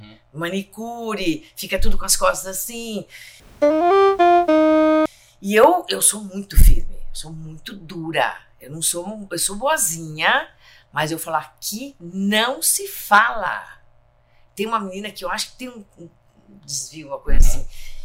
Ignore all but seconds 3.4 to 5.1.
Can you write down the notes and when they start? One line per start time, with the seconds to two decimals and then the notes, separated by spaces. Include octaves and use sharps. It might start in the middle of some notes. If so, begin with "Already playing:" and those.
3.62 D4
3.71 D#4
3.81 F4
3.90 G4
4.19 F4
4.48 D#4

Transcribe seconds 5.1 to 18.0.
E eu, eu sou muito firme, eu sou muito dura. Eu não sou, eu sou boazinha, mas eu falo aqui não se fala. Tem uma menina que eu acho que tem um, um desvio, uma coisa assim.